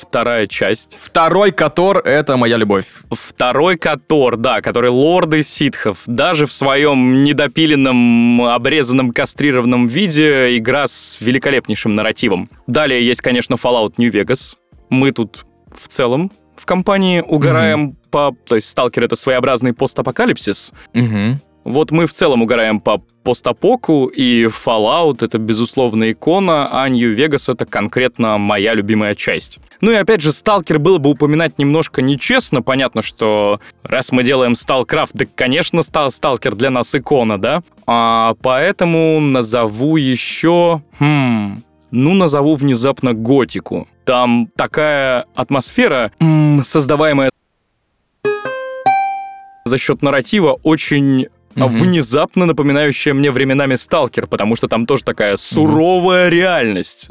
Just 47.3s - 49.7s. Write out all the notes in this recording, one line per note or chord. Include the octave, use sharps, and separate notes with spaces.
G#4
C5
G5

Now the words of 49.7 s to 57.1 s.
за счет нарратива, очень Мгм. внезапно напоминающая мне временами Сталкер, потому что там тоже такая суровая реальность,